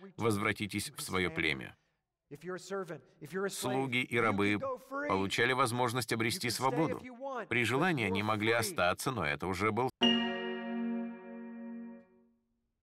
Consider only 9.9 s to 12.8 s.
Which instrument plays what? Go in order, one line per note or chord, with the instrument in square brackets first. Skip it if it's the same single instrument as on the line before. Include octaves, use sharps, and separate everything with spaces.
[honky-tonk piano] F#3 A#3 F7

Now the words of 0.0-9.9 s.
возвратитесь в свое племя. Слуги и рабы получали возможность обрести свободу. При желании они могли остаться, но это уже был